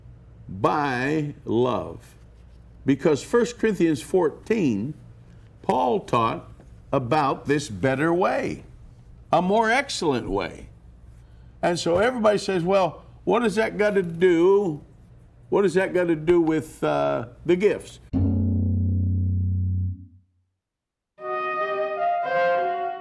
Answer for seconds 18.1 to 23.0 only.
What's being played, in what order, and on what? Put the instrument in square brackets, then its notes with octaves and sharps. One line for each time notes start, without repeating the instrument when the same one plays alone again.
[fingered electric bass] F#2 A3 B3 C#4
[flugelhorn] F#4 [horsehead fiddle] D#5
[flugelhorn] G4
F5
[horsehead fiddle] C5 [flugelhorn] F5
[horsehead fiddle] F#4